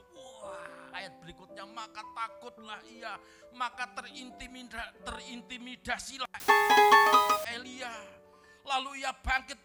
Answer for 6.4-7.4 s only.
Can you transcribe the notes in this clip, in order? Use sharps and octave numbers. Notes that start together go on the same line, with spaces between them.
G#4 A5 C#6
G#5 B5
G#4
A5 C#6
D#5
B5 D#6
D#6